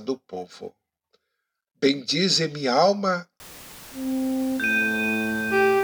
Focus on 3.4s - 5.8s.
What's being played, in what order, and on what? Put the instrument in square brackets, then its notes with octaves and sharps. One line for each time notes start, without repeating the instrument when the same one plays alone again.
[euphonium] C4
[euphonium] A2 [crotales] G6 D#7
[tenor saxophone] G4